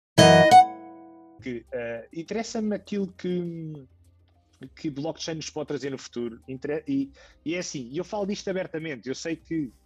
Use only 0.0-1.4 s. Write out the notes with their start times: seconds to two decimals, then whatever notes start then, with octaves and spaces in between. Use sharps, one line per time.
0.18 F#2 E3 D#5
0.51 F#5